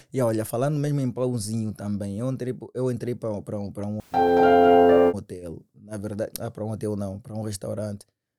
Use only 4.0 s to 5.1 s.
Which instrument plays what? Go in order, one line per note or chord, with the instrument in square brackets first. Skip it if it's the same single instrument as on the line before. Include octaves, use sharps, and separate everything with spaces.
[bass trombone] F2 [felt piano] G5
[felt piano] G5
F5
F5
G5
D5